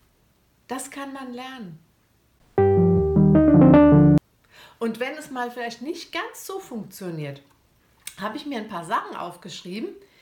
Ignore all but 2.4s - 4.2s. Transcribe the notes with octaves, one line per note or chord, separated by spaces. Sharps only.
G2 G4
F3
D#2
D#3 G3
D2 D#4
D4
D3 F3
C4
D#2 D4
D3 F3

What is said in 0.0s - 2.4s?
Das kann man lernen.